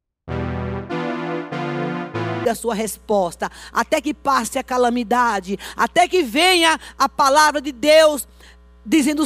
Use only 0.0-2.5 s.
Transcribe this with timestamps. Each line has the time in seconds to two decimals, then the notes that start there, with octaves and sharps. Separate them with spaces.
0.27 E2 B2 G3
0.89 E3 B3 D4 F4
1.51 D3 F3 B3 F4
2.14 A2 E3 B3 F4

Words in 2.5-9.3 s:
a sua resposta, até que passe a calamidade, até que venha a palavra de Deus dizendo